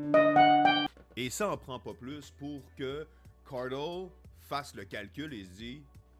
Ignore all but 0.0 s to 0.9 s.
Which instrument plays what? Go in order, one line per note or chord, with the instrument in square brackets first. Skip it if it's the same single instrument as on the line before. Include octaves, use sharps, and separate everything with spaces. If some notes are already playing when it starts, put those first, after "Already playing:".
Already playing: [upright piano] D3
[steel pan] D#5
F#5
G5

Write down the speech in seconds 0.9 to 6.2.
Et ça en prend pas plus pour que Cardle fasse le calcul et se dit